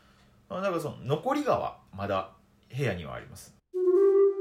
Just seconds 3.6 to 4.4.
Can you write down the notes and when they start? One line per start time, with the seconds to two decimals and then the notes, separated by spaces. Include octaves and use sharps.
3.74 F#4
3.84 F4
3.94 G4